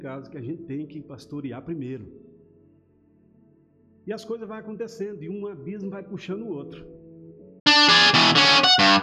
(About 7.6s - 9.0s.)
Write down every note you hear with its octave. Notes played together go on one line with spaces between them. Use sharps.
D4
G#4 D5
B2 E3
D3 C#4
F#5
G2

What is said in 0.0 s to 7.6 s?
casa que a gente tem que pastorear primeiro. E as coisas vão acontecendo, e um abismo vai puxando o outro.